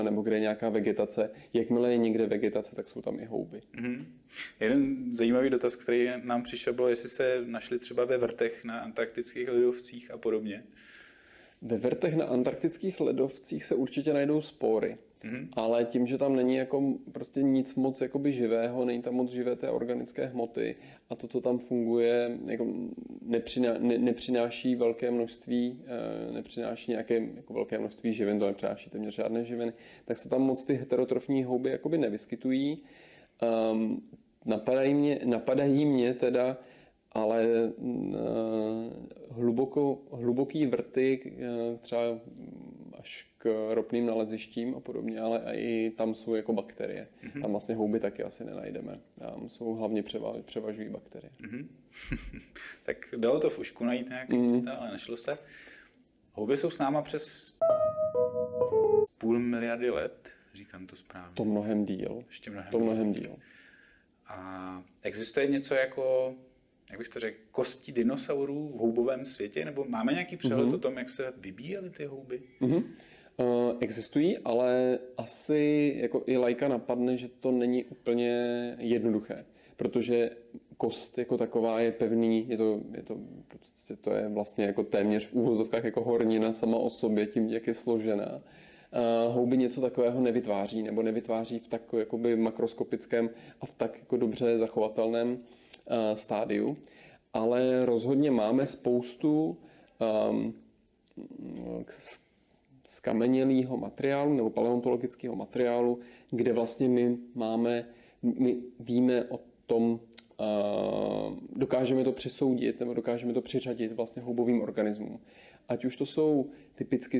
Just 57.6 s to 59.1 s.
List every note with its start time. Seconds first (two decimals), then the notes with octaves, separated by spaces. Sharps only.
57.62 E5
57.70 D#5
58.15 B4
58.61 B4
58.72 A4
58.84 G#4